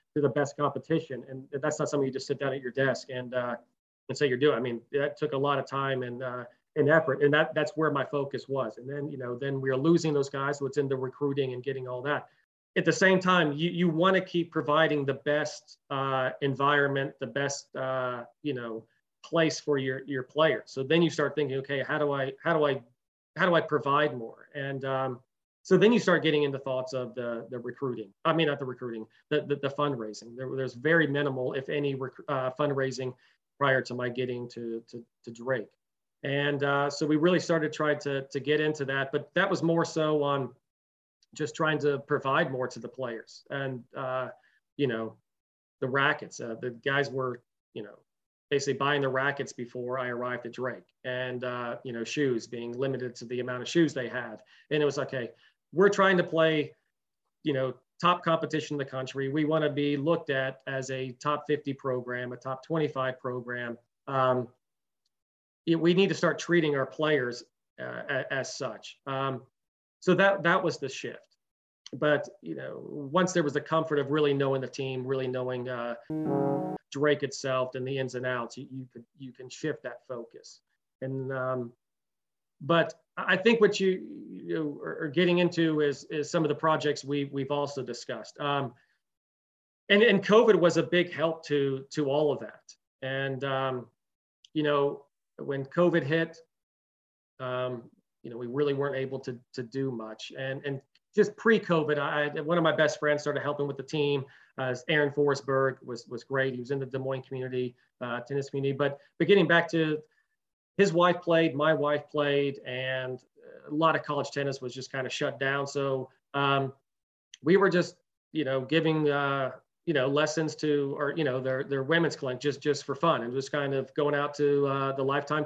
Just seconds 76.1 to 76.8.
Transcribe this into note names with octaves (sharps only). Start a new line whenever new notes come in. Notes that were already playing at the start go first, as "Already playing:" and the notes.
Already playing: D#3
C#3 F#3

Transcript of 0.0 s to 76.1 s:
to the best competition. And that's not something you just sit down at your desk and uh, and say you're doing. I mean, that took a lot of time and uh, and effort, and that that's where my focus was. And then you know, then we are losing those guys, so it's into recruiting and getting all that. At the same time, you you want to keep providing the best uh, environment, the best uh, you know place for your your players. So then you start thinking, okay, how do I how do I how do I provide more? And um, so then you start getting into thoughts of the, the recruiting. I mean, not the recruiting, the, the, the fundraising. There, there's very minimal, if any, rec- uh, fundraising prior to my getting to, to, to Drake. And uh, so we really started trying to, to get into that, but that was more so on just trying to provide more to the players. And, uh, you know, the rackets, uh, the guys were, you know, basically buying the rackets before I arrived at Drake and, uh, you know, shoes being limited to the amount of shoes they had. And it was okay, we're trying to play, you know, top competition in the country. We want to be looked at as a top 50 program, a top 25 program. Um, it, we need to start treating our players uh, as, such. Um, so that that was the shift. But you know, once there was the comfort of really knowing the team, really knowing uh,